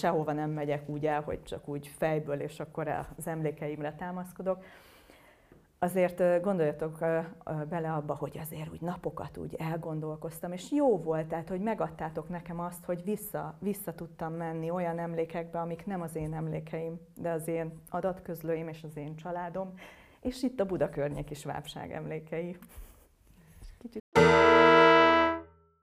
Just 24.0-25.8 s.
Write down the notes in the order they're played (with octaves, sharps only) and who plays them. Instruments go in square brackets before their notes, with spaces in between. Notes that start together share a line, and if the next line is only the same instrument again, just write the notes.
[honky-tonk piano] E2 A4 [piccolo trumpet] E4 [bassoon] A#4